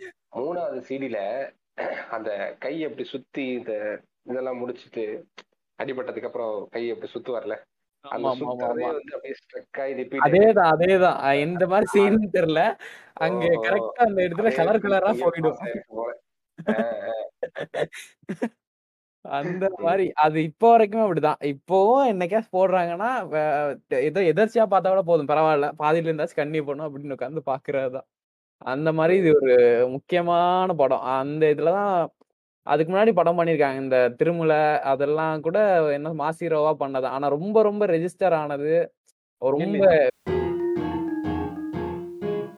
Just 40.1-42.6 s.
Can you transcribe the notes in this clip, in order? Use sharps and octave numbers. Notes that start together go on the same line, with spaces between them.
E2 C#3 F3 A#3 F#4
F4
F4
E2 C#3 F3 A#3 D#4
E4
D#4
E2 C#3 F3 A#3 D#4
D4
D#4
E2 C#3 F3 A#3 F4
C#3 E3 G#3